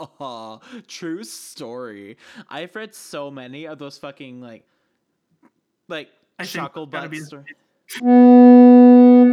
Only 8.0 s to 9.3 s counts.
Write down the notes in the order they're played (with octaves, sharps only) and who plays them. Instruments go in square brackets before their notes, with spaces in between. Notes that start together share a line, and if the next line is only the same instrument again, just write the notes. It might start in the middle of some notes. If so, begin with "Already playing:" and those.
[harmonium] B3